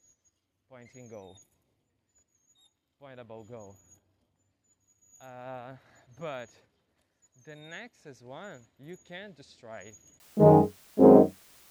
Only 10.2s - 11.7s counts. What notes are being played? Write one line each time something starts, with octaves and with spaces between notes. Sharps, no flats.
F#2 D#3 G#3
F#2 D#3 G#3 C4 D#4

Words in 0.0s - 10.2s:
Pointing goal. Pointable goal. Uh, but the Nexus one you can destroy